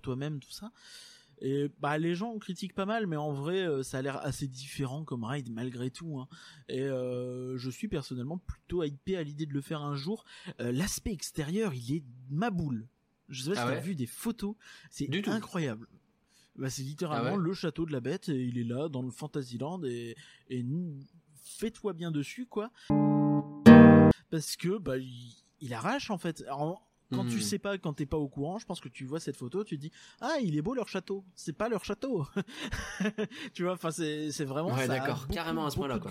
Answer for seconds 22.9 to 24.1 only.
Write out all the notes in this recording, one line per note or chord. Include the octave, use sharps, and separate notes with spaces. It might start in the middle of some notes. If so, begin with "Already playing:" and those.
Already playing: D3 G#3 D4
G2 D#3 A#3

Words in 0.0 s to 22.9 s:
toi-même tout ça. Et bah les gens critiquent pas mal, mais en vrai euh, ça a l'air assez différent comme ride malgré tout. Hein. Et euh, je suis personnellement plutôt hypé à l'idée de le faire un jour. Euh, L'aspect extérieur il est ma boule. Je sais pas Ah si t'as ouais vu des photos, c'est tout. incroyable. Bah, c'est littéralement Ah ouais le château de la bête et il est là dans le Fantasyland et, et fais-toi bien dessus quoi